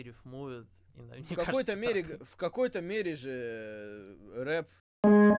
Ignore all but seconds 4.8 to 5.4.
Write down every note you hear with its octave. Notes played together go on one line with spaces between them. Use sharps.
G#3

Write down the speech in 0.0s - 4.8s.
рифмуют. И, мне в какой-то мере, так. в какой-то мере же э, рэп,